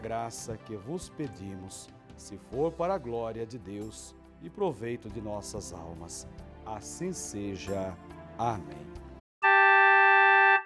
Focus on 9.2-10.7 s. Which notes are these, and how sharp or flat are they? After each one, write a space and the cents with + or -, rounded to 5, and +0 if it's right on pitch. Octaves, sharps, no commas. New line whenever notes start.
G4 +0 A5 +5